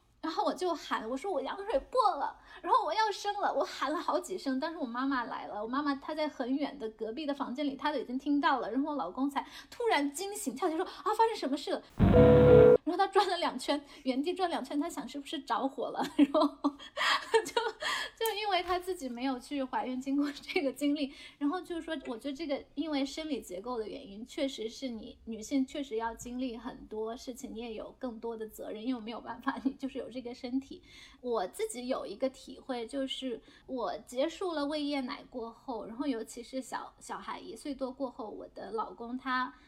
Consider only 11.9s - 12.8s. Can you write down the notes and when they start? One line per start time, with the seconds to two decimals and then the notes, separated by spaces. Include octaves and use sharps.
12.00 G#1 C#2 F#2
12.14 D2 A2 C#3 B4 E5
12.47 A4 B4